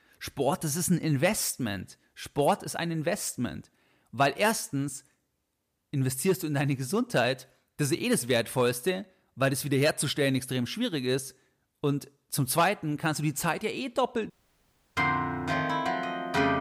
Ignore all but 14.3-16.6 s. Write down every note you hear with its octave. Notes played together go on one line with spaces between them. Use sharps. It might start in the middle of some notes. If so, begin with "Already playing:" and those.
F2 A2 D3 A#4 C5 C6
D#3 F3 A3 C4 C#5
E4
F3 F#3
D#5
F2 C#3 G3 A3 G4 D#5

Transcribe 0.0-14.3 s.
Sport, das ist ein Investment. Sport ist ein Investment. Weil erstens investierst du in deine Gesundheit, das ist eh das Wertvollste, weil das wiederherzustellen extrem schwierig ist. Und zum Zweiten kannst du die Zeit ja eh doppelt